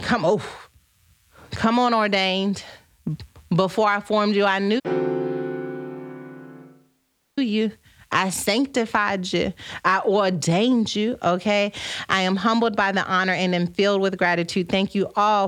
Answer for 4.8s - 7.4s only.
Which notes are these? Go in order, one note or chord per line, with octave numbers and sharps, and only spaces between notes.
D3 E3 F#3 C4 F4